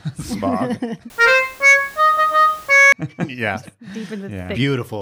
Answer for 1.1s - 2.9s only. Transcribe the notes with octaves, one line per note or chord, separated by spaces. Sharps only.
A#4
C5
C#5
D#5
D#5
D#5
C#5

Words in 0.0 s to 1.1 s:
smog.